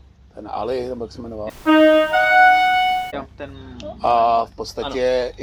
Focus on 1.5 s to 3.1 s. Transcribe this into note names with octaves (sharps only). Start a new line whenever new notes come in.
D#4
F#5